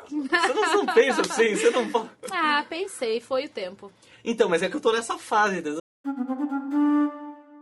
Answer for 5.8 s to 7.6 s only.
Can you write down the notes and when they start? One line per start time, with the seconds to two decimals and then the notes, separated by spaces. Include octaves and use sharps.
6.05 C#4
6.17 B3
6.28 C4
6.38 D4
6.50 C#4
6.71 D4